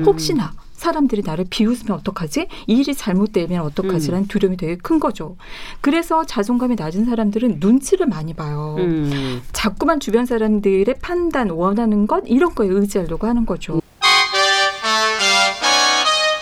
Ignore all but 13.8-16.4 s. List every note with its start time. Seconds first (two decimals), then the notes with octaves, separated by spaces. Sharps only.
14.03 F#4 G#4 G5 C6 C#6 D#6
14.33 G4 D5
14.84 A3
15.19 G3 F5
15.62 B3 C#4 D#4 C#5 D5 G#5
16.05 D#5